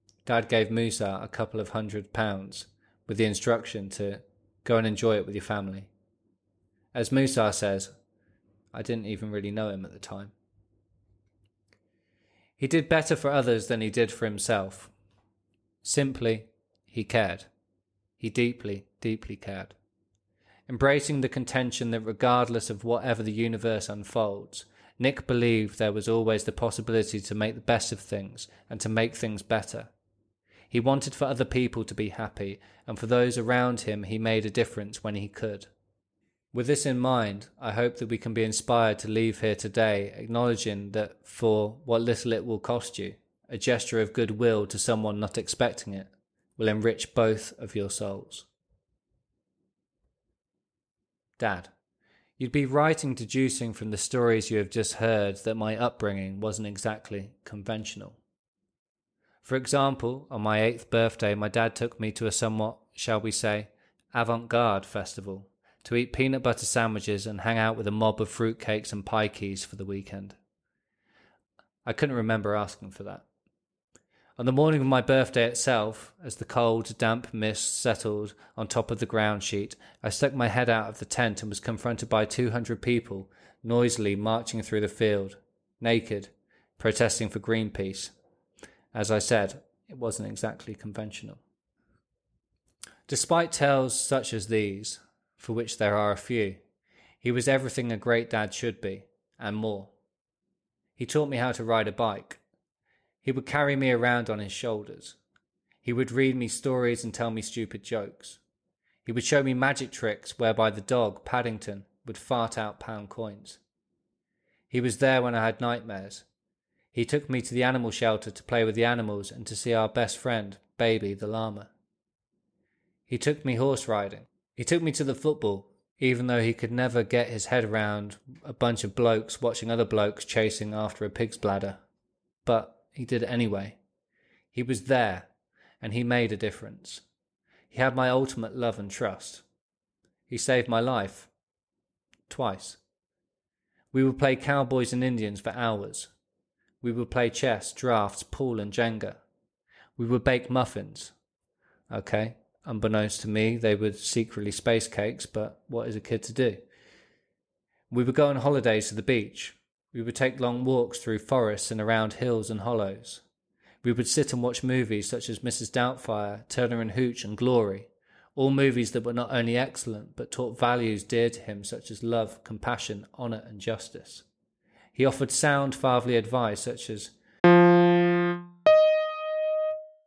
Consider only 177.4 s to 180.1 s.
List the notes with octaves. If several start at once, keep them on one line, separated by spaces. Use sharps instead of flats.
F3
D#5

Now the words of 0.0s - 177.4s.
Dad gave Musa a couple of hundred pounds with the instruction to go and enjoy it with your family. As Musa says, I didn't even really know him at the time. He did better for others than he did for himself. Simply, he cared. He deeply, deeply cared. Embracing the contention that regardless of whatever the universe unfolds, Nick believed there was always the possibility to make the best of things and to make things better. He wanted for other people to be happy, and for those around him, he made a difference when he could. With this in mind, I hope that we can be inspired to leave here today acknowledging that for what little it will cost you, a gesture of goodwill to someone not expecting it will enrich both of your souls. Dad, you'd be right in deducing from the stories you have just heard that my upbringing wasn't exactly conventional. For example, on my eighth birthday, my dad took me to a somewhat, shall we say, avant garde festival to eat peanut butter sandwiches and hang out with a mob of fruitcakes and pie keys for the weekend. I couldn't remember asking for that. On the morning of my birthday itself, as the cold, damp mist settled on top of the ground sheet, I stuck my head out of the tent and was confronted by 200 people noisily marching through the field, naked, protesting for Greenpeace. As I said, it wasn't exactly conventional. Despite tales such as these, for which there are a few, he was everything a great dad should be, and more. He taught me how to ride a bike, he would carry me around on his shoulders. He would read me stories and tell me stupid jokes. He would show me magic tricks whereby the dog, Paddington, would fart out pound coins. He was there when I had nightmares. He took me to the animal shelter to play with the animals and to see our best friend, Baby the llama. He took me horse riding. He took me to the football, even though he could never get his head around a bunch of blokes watching other blokes chasing after a pig's bladder. But he did it anyway. He was there, and he made a difference. He had my ultimate love and trust. He saved my life. Twice. We would play cowboys and Indians for hours. We would play chess, drafts, pool, and Jenga. We would bake muffins. Okay, unbeknownst to me, they were secretly space cakes, but what is a kid to do? We would go on holidays to the beach. We would take long walks through forests and around hills and hollows. We would sit and watch movies such as Mrs. Doubtfire, Turner and Hooch, and Glory, all movies that were not only excellent, but taught values dear to him such as love, compassion, honour, and justice. He offered sound fatherly advice such as,